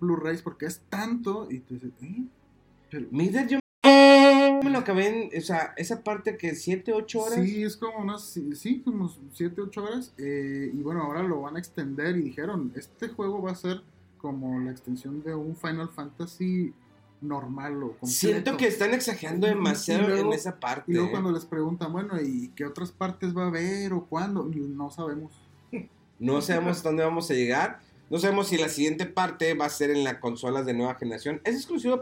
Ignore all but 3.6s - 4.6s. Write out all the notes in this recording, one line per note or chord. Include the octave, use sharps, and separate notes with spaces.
C#4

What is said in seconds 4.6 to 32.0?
me lo acabé en, o sea, esa parte que 7, 8 horas. Sí, es como unas, sí, sí, como 7, 8 horas. eh, y bueno, ahora lo van a extender y dijeron, este juego va a ser como la extensión de un Final Fantasy normal o completo. Siento que están exagerando demasiado luego- en esa parte. Y luego ¿eh? cuando les preguntan, bueno, ¿y qué otras partes va a haber o cuándo? Y no sabemos. No sabemos dónde vamos a llegar. No sabemos si la siguiente parte va a ser en las consolas de nueva generación. Es exclusivo